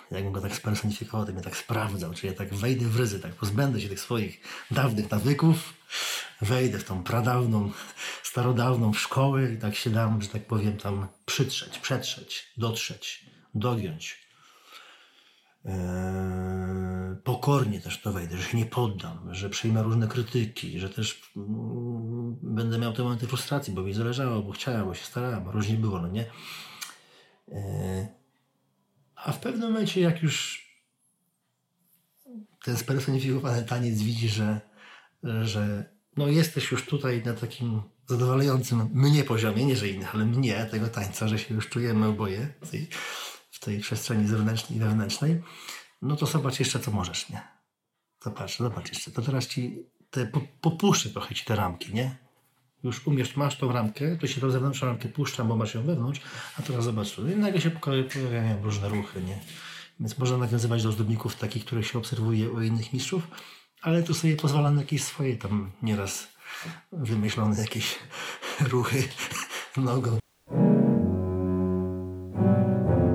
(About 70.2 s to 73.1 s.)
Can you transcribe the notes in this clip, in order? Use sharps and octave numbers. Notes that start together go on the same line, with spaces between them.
C#3 E3 G3 G#3 A#3
F#2
G#2 B2 F#3 G3
A1 F2 D#3 F#3 B3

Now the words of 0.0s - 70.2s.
Jakbym go tak spersonifikował, to mnie tak sprawdzał. Czyli ja tak wejdę w ryzy, tak pozbędę się tych swoich dawnych nawyków, wejdę w tą pradawną, starodawną szkołę i tak się dam, że tak powiem, tam przytrzeć, przetrzeć, dotrzeć, dogiąć. Eee, pokornie też to wejdę, że się nie poddam, że przyjmę różne krytyki, że też mm, będę miał te momenty frustracji, bo mi zależało, bo chciałem, bo się starałem, różnie było, no nie? E, a w pewnym momencie, jak już ten spersonifikowany taniec widzi, że, że no jesteś już tutaj na takim zadowalającym mnie poziomie, nie że innych, ale mnie, tego tańca, że się już czujemy oboje w tej, w tej przestrzeni zewnętrznej i wewnętrznej, no to zobacz jeszcze, co możesz, nie? Zobacz, zobacz jeszcze. To teraz ci te, popuszczę trochę ci te ramki, nie? Już umiesz, masz tą ramkę, to się tą zewnętrzną ramkę puszcza, bo masz ją wewnątrz, a teraz zobacz, i nagle się pojawiają różne ruchy, nie? Więc można nawiązywać do ozdobników takich, których się obserwuje u innych mistrzów, ale tu sobie pozwala na jakieś swoje tam nieraz wymyślone jakieś ruchy nogą